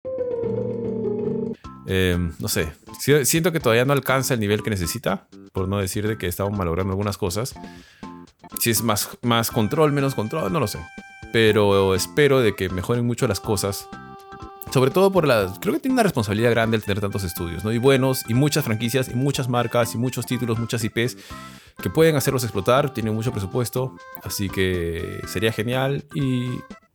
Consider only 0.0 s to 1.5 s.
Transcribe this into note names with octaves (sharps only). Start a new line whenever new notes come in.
C5
B4
A#4
A#2 G3 A#3 A4
B4
A#4
A#2 G3 A#3 A4
G#4
A#4
D3 G3 A#3 A4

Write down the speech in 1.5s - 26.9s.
Em, no sé, siento que todavía no alcanza el nivel que necesita, por no decir de que estamos malogrando algunas cosas. Si es más, más control, menos control, no lo sé. Pero espero de que mejoren mucho las cosas. Sobre todo por la... Creo que tiene una responsabilidad grande el tener tantos estudios, ¿no? Y buenos, y muchas franquicias, y muchas marcas, y muchos títulos, muchas IPs que pueden hacerlos explotar, tienen mucho presupuesto, así que sería genial y